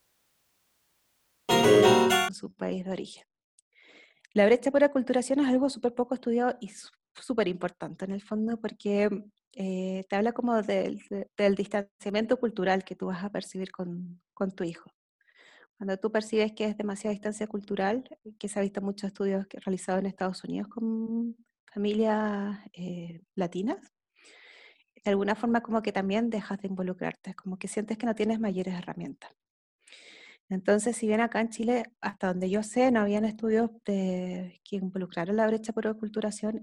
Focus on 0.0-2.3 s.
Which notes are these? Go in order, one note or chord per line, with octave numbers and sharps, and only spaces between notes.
C2 A#3 F4 A#4 A#5
B1 G#2 B4 C#5
G3 A#3 C4 F#4
F5 F#5 A5 C#6 D6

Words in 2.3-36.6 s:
en su país de origen. La brecha por aculturación es algo súper poco estudiado y súper importante en el fondo porque eh, te habla como del, del, distanciamiento cultural que tú vas a percibir con, con tu hijo. Cuando tú percibes que es demasiada distancia cultural, que se ha visto muchos estudios realizados en Estados Unidos con familias eh, latinas, de alguna forma como que también dejas de involucrarte, como que sientes que no tienes mayores herramientas. Entonces, si bien acá en Chile, hasta donde yo sé, no habían estudios de, que involucraron la brecha por oculturación,